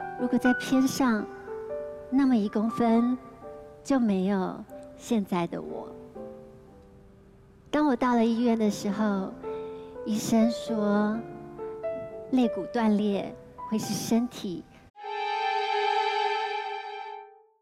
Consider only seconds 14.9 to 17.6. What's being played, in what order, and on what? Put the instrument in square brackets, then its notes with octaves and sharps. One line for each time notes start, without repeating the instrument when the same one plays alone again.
[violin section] G#4 A4 G5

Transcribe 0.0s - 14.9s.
如果再偏上那么一公分。就没有现在的我。当我到了医院的时候，医生说肋骨断裂会是身体